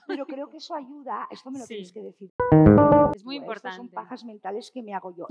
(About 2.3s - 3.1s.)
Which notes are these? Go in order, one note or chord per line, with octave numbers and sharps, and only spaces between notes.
B4
D#3
G#2
D4
D4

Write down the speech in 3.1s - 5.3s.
Es muy importante. ¿eh? Estas son pajas mentales que me hago yo.